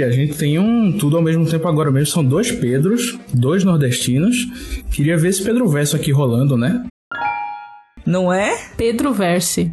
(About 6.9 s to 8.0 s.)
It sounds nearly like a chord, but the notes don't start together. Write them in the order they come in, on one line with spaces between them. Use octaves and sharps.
F6 G#6 A#5 G#5 D7